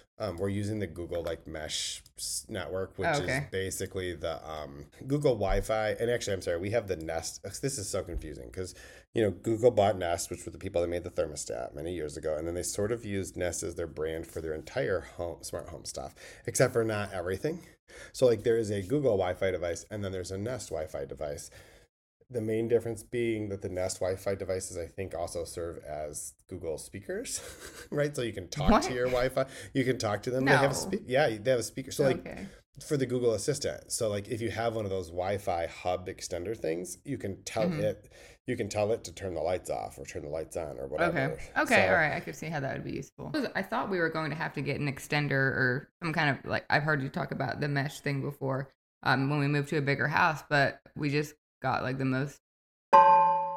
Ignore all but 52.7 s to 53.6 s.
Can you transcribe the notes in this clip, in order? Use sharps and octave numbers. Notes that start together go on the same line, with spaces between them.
C#5 A5 C6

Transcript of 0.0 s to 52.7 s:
Um, we're using the Google like mesh network, which Oh, okay. is basically the um, Google Wi-Fi. And actually, I'm sorry, we have the Nest. This is so confusing because you know Google bought Nest, which were the people that made the thermostat many years ago, and then they sort of used Nest as their brand for their entire home smart home stuff, except for not everything. So like there is a Google Wi-Fi device, and then there's a Nest Wi-Fi device. The main difference being that the Nest Wi-Fi devices, I think, also serve as Google speakers, right? So you can talk What? to your Wi-Fi. You can talk to them. They have a No. spe- yeah, they have a speaker. So like okay. for the Google Assistant. So like if you have one of those Wi-Fi hub extender things, you can tell Mhm. it you can tell it to turn the lights off or turn the lights on or whatever. Okay. Okay. So- all right. I could see how that would be useful. I thought we were going to have to get an extender or some kind of like I've heard you talk about the mesh thing before um, when we moved to a bigger house, but we just got like the most